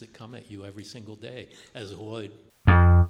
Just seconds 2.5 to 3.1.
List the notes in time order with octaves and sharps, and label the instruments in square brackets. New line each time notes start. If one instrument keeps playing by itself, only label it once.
[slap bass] F2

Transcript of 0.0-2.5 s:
that come at you every single day, as Lloyd